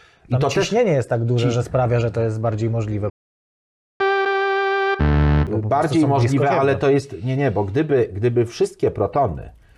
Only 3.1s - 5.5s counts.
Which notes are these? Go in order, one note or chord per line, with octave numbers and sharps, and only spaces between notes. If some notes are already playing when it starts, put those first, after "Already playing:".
G4
G4
D2